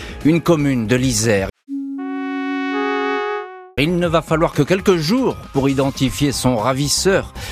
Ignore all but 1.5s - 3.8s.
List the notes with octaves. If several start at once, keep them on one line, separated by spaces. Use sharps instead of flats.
C#4
F#4
G#4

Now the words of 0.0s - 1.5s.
une commune de l'Isère.